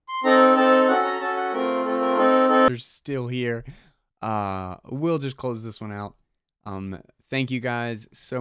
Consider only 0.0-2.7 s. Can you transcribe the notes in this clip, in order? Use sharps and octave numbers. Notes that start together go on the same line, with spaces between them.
C6
C4 D#4 A4 A#5
C4 D#4 A4 A5
C#4 F#4 A4 F#5
A#5
C#4 F#4 A4 A5
F#5
A3 C4 F4 A#4
A3 C4 F4 A4
A#4
C4 D#4 A4
C4 D#4 A4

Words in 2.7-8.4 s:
are still here. Uh, we'll just close this one out. Um, thank you guys so